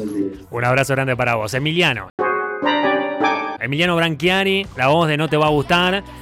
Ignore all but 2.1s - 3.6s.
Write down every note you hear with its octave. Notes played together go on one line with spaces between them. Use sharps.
F#4 G#4 C5
D4 C5 D5 A#5 B5
C#4 G4 D5 G#5
D#4 A4 G5 G#5 D6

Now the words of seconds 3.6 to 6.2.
Emiliano Branchiari, la voz de No Te Va a Gustar.